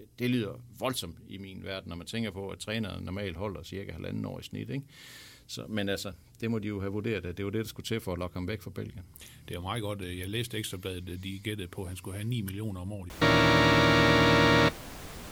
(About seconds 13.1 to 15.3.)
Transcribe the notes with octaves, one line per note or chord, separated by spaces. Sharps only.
D#2 A#2 E3 C#4 D4 A#4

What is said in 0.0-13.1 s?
det lyder voldsomt i min verden, når man tænker på, at træneren normalt holder cirka halvanden år i snit. Ikke? Så, men altså, det må de jo have vurderet, at det var det, der skulle til for at lokke ham væk fra Belgien. Det er meget godt. Jeg læste ekstrabladet, at de gættede på, at han skulle have 9 millioner om året